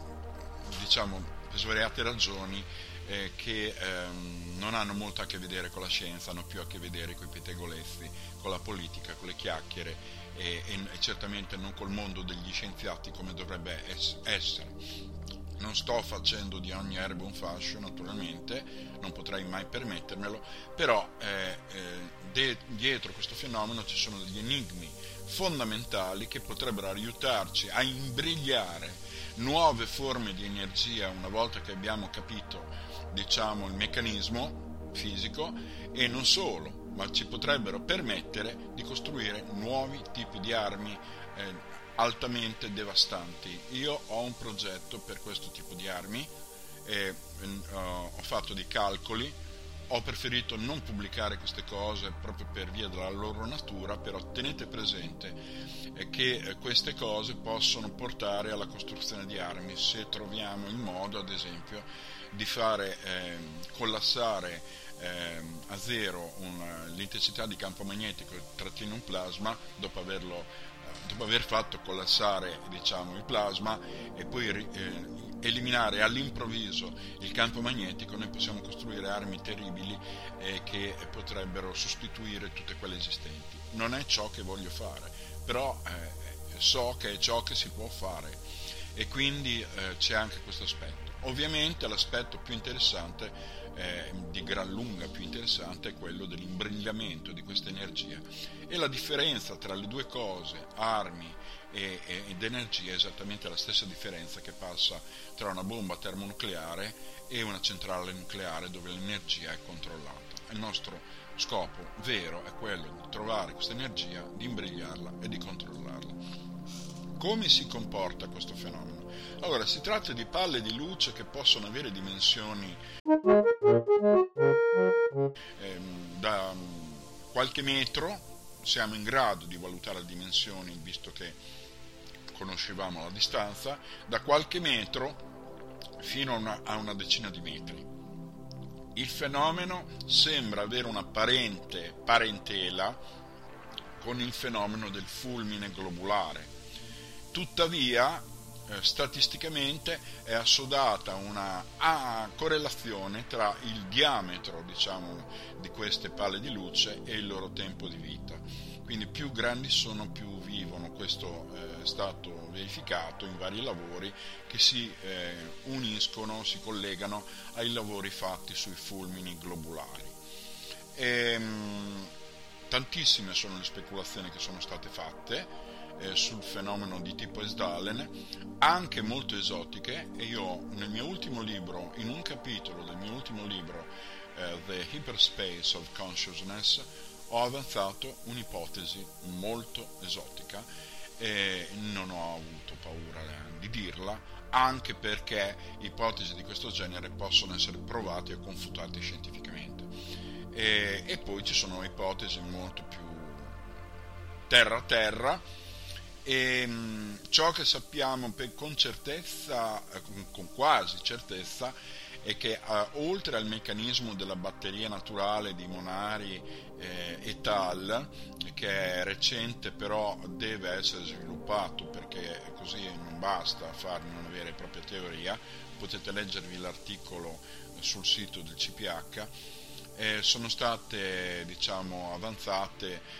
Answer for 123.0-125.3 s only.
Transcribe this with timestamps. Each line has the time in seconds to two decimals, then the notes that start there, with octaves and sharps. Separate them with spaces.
123.08 D#4
123.26 G#3 F#4
123.45 A#4
123.64 A#2 G#4
123.89 G#4
124.01 G#3
124.13 F#4
124.38 C#3 A#4
124.75 F#3
125.13 C#3